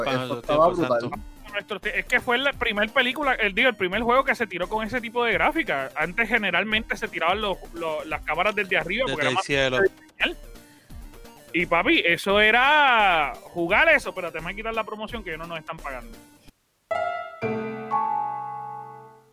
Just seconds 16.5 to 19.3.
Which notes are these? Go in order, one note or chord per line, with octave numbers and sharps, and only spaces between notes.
E5 F5
C2 A3 D7
G#5 A5 C#6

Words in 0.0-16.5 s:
Para Eso estaba tiempo, brutal. es que fue la primer película, el, digo, el primer juego que se tiró con ese tipo de gráfica. Antes generalmente se tiraban los, los- las cámaras desde arriba porque Desde el más cielo. Y papi, eso era jugar eso, pero te me quitar la promoción que no nos están pagando.